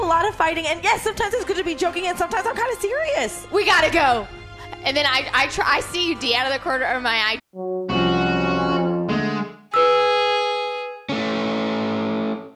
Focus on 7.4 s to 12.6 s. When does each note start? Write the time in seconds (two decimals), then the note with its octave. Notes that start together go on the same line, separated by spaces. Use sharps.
7.56 F#3
7.89 C2 F2 F3 F#3 C#4 F#4
8.68 F3
9.09 D3 G#3 A3
9.74 G#4 B4 E6
11.09 A3 C#4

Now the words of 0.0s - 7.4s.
a lot of fighting, and yes, sometimes it's good to be joking, and sometimes I'm kind of serious. we gotta go. And then I, I try, I see you Dee out of the corner of my eye